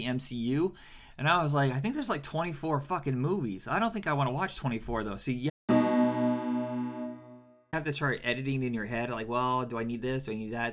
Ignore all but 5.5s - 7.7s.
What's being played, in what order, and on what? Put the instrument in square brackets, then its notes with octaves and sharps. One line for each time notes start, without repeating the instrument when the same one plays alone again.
[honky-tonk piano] B2 D#4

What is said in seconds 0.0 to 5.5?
the MCU, and I was like, I think there's like 24 fucking movies. I don't think I want to watch 24 though. So you